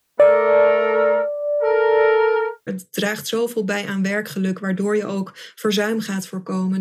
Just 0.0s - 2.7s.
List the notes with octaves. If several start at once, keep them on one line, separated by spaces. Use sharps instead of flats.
A3 A4 A#4 D5
A4 A#4